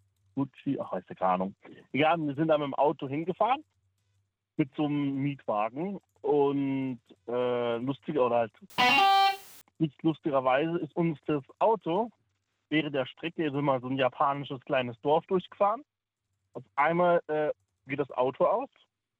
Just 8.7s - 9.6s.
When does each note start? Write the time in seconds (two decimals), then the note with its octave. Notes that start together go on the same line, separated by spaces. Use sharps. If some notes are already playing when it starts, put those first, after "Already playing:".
8.79 B3
8.89 C#4
8.98 G4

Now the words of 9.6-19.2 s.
nicht lustigerweise ist uns das Auto während der Strecke ist immer so ein japanisches kleines Dorf durchgefahren. Auf einmal äh, geht das Auto aus